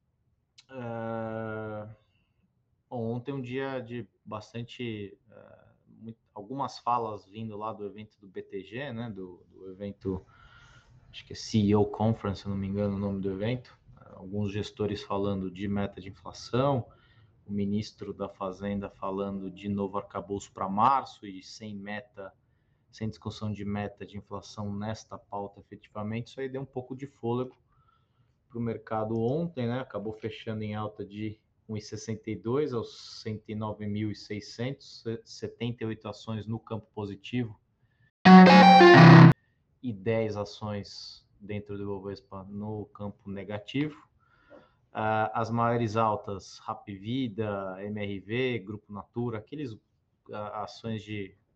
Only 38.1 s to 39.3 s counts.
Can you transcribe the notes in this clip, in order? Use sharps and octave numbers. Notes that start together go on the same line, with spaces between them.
F#3
C5 G#5
G5
F4
C3 E3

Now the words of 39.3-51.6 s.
e 10 ações dentro do Ibovespa no campo negativo. Uh, as maiores altas, Rapvida, MRV, Grupo Natura, aqueles uh, ações de